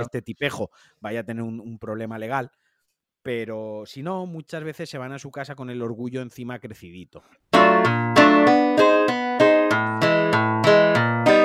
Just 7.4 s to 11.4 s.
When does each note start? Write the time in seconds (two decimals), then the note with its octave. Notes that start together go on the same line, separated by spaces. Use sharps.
7.53 F#3 A3 D4 F4
7.85 A#2
8.16 F#3 A3 D4 F4
8.47 B3
8.77 D#4 G#4 C5
9.08 B3
9.40 D#4 G#4 C5
9.71 A2
10.02 E3 G#3
10.33 A2
10.64 E3 G#3
10.95 A#2
11.26 G3 B3 D#4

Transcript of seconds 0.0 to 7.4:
este tipejo vaya a tener un problema legal pero si no, muchas veces se van a su casa con el orgullo encima crecidito